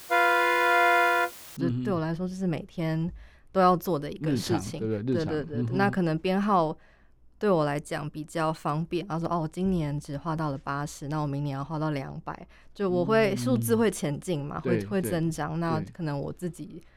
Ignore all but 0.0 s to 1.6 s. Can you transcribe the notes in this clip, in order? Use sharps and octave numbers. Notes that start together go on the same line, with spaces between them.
F4 B4 F5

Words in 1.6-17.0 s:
就对我来说，就是每天都要做的一个事情。对对对对，那可能编号对我来讲比较方便。他说：“哦，我今年只画到了八十，那我明年要画到两百，就我会数字会前进嘛，会会增长。那可能我自己。”